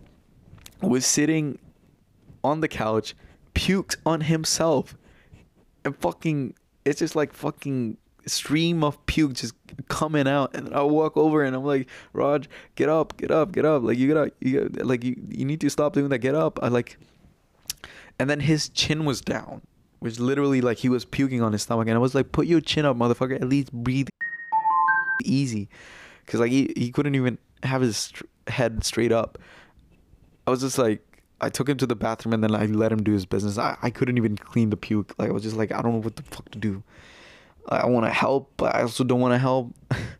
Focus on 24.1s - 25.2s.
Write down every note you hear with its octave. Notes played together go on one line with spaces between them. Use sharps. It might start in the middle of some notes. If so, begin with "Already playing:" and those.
A#6
A5
C6
G6